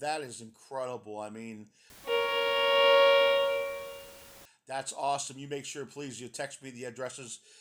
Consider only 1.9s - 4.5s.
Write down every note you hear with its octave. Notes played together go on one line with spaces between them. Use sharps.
A#4 C#5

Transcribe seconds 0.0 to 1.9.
That is incredible. I mean,